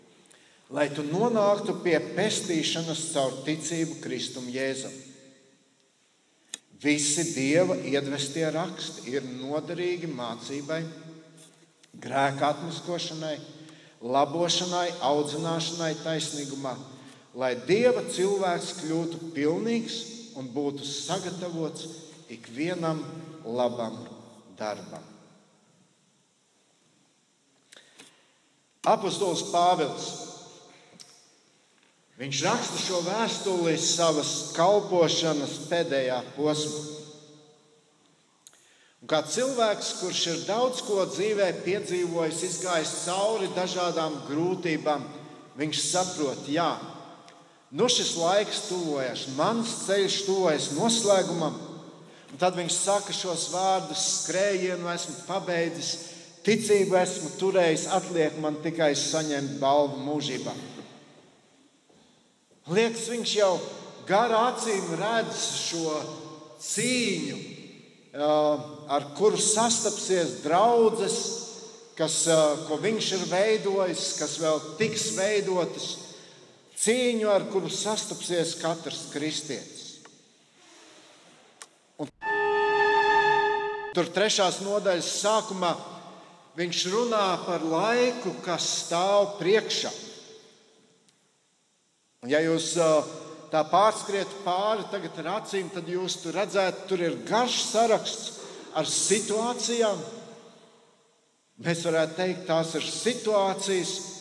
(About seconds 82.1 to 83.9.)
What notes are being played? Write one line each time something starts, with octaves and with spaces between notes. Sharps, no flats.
G#4 A5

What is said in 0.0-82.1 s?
lai tu nonāktu pie pestīšanas caur ticību Kristum Jēzum. Visi dieva iedvestie raksti ir noderīgi mācībai, grēka atmaskošanai, labošanai, audzināšanai taisnīgumā, lai dieva cilvēks kļūtu pilnīgs un būtu sagatavots ikvienam labam darbam. Apostols Pāvils. Viņš raksta šo vēstuli savas kalpošanas pēdējā posmā. Un kā cilvēks, kurš ir daudz ko dzīvē piedzīvojis, izgājis cauri dažādām grūtībām, viņš saprot, jā, nu šis laiks tuvojas, mans ceļš tuvojas noslēgumam, Un tad viņš saka šos vārdus: skrējienu esmu pabeidzis, ticību esmu turējis, atliek man tikai saņemt balvu mūžībā. Liekas, viņš jau garā acīm redz šo cīņu, ar kuru sastapsies draudzes, kas, ko viņš ir veidojis, kas vēl tiks veidotas, cīņu, ar kuru sastapsies katrs kristietis. Un